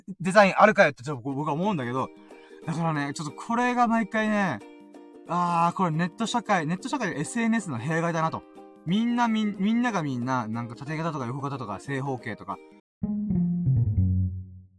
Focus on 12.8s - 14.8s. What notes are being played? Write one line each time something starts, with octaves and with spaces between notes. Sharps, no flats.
G#3
F#3
F3
C3
A#2
G#2
F#2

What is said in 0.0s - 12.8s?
デザインあるかよってちょっと僕は思うんだけど、だからね、ちょっとこれが毎回ね、あー、これネット社会、ネット社会 SNS の弊害だなと。みんなみ、みんながみんな、なんか縦型とか横型とか正方形とか、